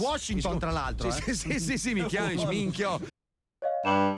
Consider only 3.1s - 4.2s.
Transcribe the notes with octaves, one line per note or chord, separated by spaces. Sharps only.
C#5 D#5 F5
G2 E7 F#7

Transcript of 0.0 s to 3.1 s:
Washington, tra l'altro. Sì, eh. sì, sì, sì, sì, mi chiama dice, minchio.